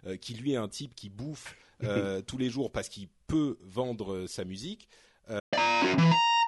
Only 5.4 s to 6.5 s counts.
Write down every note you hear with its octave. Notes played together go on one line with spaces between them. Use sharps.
D5 A#5
C#4 F#4
E3
A#5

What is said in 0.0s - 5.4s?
qui lui est un type qui bouffe tous les jours parce qu'il peut vendre sa musique